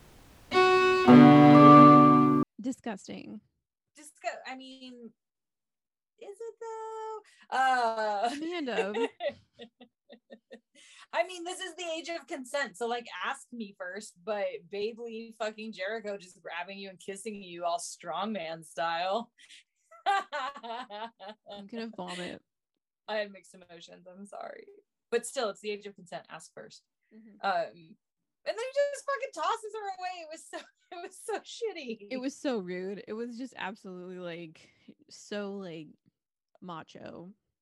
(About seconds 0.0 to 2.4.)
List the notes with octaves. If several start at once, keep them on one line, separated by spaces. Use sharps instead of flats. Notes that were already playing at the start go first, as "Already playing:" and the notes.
F#4
B2 D3 B3
D5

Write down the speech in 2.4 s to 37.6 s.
Disgusting. go i mean is it though uh Amanda. i mean this is the age of consent so like ask me first but Bailey fucking jericho just grabbing you and kissing you all strongman style I'm gonna vomit. i had mixed emotions i'm sorry but still it's the age of consent ask first Mhm. um and then he just fucking tosses her away it was so it was so shitty It was so rude. It was just absolutely like so like macho.